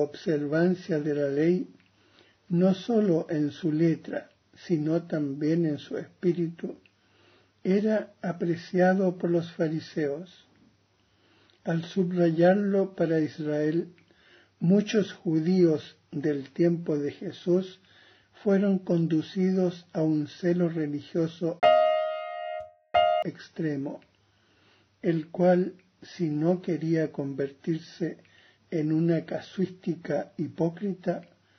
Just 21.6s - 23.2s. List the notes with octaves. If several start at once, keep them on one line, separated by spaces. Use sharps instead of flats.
D#5 F5
D#5 F5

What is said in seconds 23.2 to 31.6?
extremo, el cual, si no quería convertirse en una casuística hipócrita,